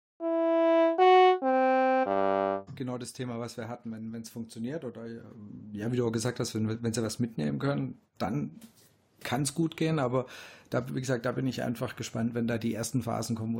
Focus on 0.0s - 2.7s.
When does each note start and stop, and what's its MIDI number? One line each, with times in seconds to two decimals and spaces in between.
0.22 0.93 64
0.99 1.33 66
1.43 2.04 60
2.06 2.55 43